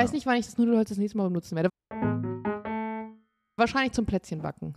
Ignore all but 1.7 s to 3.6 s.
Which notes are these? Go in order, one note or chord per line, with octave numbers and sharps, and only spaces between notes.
A3
A2 E3 G#3 B3
F#3
G#3
A3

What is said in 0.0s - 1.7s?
weiß nicht, wann ich das Nudelholz das nächste Mal benutzen werde.